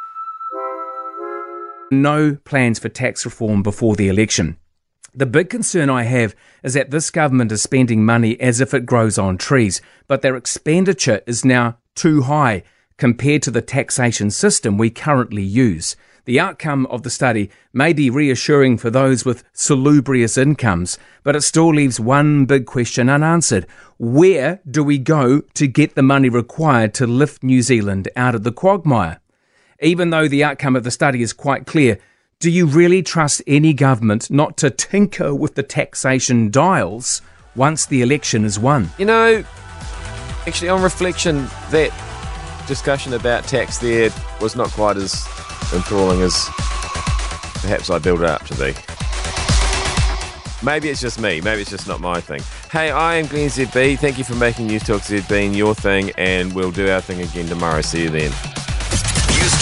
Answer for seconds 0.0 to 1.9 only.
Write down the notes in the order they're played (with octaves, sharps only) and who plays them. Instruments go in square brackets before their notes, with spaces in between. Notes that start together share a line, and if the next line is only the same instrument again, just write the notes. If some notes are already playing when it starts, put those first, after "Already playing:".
Already playing: [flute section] E6
E4 G4 C5
F4 G#4 C#5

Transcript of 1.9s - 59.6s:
no plans for tax reform before the election. The big concern I have is that this government is spending money as if it grows on trees, but their expenditure is now too high compared to the taxation system we currently use. The outcome of the study may be reassuring for those with salubrious incomes, but it still leaves one big question unanswered. Where do we go to get the money required to lift New Zealand out of the quagmire? Even though the outcome of the study is quite clear, do you really trust any government not to tinker with the taxation dials once the election is won? You know, actually, on reflection, that discussion about tax there was not quite as enthralling as perhaps I built it up to be. Maybe it's just me. Maybe it's just not my thing. Hey, I am Glenn ZB. Thank you for making News Talk ZB your thing, and we'll do our thing again tomorrow. See you then. News